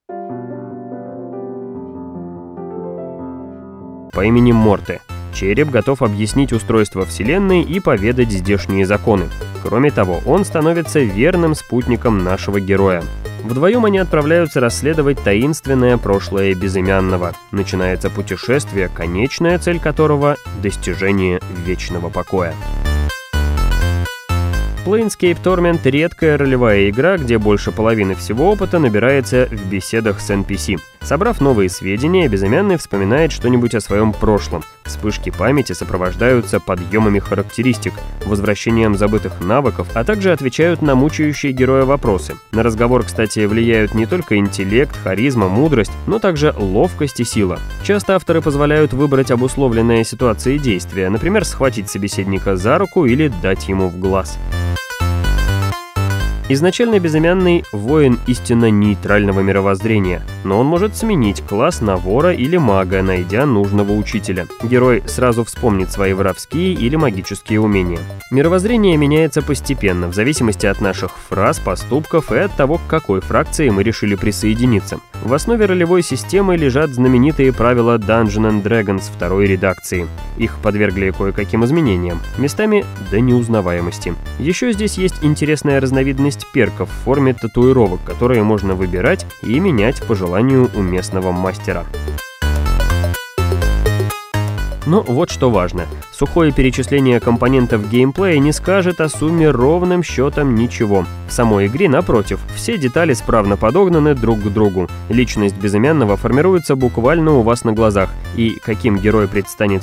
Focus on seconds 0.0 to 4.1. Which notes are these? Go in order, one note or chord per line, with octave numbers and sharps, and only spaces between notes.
G3 F4
B2
G3 D4
B2
G3 B3
C4
B2
F4
G3 G4
G3
F2
F2
F3
F2
F3 G4
A4
F3
C5
C3 E5
F2
G3
G3
F2